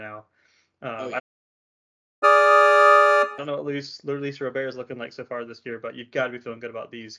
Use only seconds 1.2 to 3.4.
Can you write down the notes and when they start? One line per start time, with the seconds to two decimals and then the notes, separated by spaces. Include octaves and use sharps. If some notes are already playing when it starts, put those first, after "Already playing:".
2.23 G#4 D5 D#6 F6